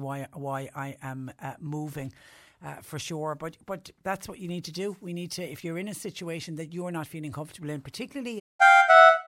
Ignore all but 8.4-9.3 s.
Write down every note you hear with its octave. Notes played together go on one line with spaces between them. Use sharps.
F5 G5
E5 F#5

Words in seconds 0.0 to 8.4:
why why I am uh, moving, uh, for sure. But but that's what you need to do. We need to, if you're in a situation that you're not feeling comfortable in, particularly